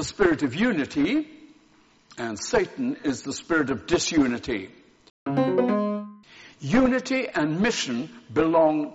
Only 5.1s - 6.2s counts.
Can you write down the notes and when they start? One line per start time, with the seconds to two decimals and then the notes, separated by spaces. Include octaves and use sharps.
5.26 C#3
5.37 C4
5.47 F#3
5.58 B3
5.68 G#3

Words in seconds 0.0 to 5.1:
Spirit of unity and Satan is the Spirit of disunity.